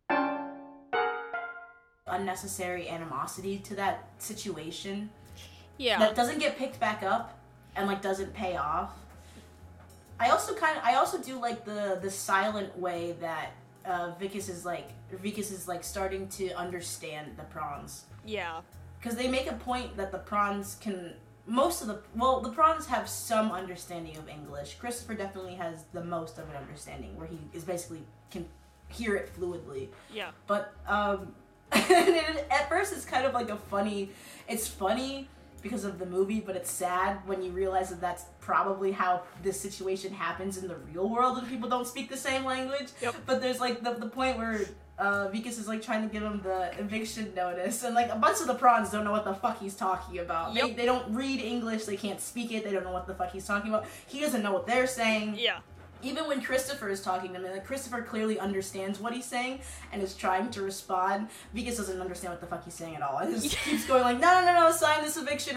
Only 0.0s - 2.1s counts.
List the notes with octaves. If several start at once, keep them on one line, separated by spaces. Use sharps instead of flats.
C#4 D4 F4 G5 A5
G#4 A#4 F#5
F5